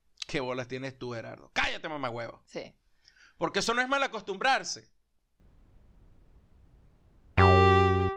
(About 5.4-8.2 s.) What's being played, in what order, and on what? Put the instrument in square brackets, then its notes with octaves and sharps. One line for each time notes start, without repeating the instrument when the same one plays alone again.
[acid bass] F#2 [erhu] G4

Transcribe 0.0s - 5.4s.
¿Qué bolas tienes tú, Gerardo? Cállate, mamá huevo. sí. Porque eso no es mal acostumbrarse.